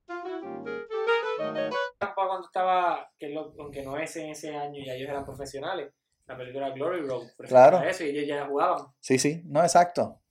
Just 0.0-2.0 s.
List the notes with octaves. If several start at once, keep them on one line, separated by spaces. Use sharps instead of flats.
F4
E4 F#4
G#2 D#3 G3 A#3 C#4 F4 G4
G#4 A#4
G4 A4
G#4 A#4
A4 B4
G#2 D#3 F#3 A3 C#5 D#5
C#5 D#5
B4 C#5